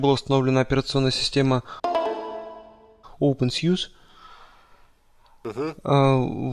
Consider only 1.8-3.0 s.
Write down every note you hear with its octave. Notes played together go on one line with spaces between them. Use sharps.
F4
E4
A3